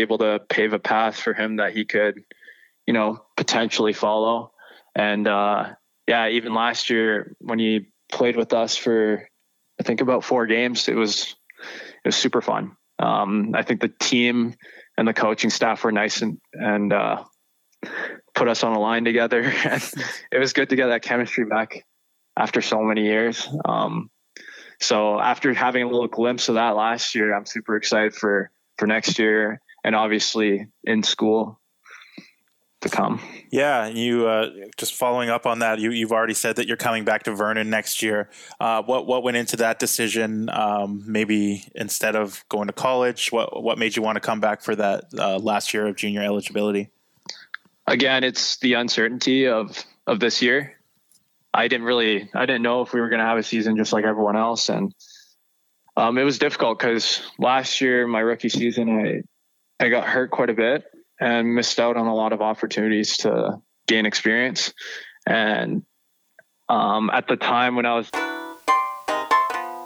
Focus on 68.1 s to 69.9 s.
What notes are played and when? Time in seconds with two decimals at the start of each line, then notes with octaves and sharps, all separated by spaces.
68.13 F#3 D4 E4 B4
68.68 D5 G5 C6
69.08 C3 D#3 G#3 D#4
69.31 C#5 E5 A5 C6
69.50 F3 B3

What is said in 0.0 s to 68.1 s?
able to pave a path for him that he could, you know, potentially follow. And uh, yeah, even last year when he played with us for I think about four games, it was it was super fun. Um, I think the team and the coaching staff were nice and and uh, put us on a line together. it was good to get that chemistry back after so many years. Um, so after having a little glimpse of that last year, I'm super excited for for next year and obviously in school to come. Yeah, you uh, just following up on that. You, have already said that you're coming back to Vernon next year. Uh, what what went into that decision? Um, maybe instead of going to college, what what made you want to come back for that uh, last year of junior eligibility? Again, it's the uncertainty of of this year. I didn't really, I didn't know if we were going to have a season just like everyone else, and Um, it was difficult because last year, my rookie season, I I got hurt quite a bit and missed out on a lot of opportunities to gain experience. And um, at the time when I was